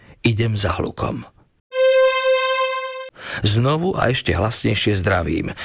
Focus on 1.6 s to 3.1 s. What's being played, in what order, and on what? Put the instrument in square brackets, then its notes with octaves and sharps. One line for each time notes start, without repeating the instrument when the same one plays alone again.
[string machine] C5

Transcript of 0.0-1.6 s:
Idem za hlukom.